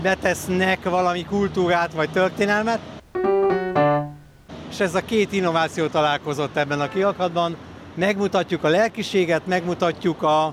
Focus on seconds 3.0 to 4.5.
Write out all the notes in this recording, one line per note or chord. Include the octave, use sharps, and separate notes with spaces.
F#4
G3 G4
G4
F#3 F#4
D3 D4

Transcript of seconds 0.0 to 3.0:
betesznek valami kultúrát, vagy történelmet,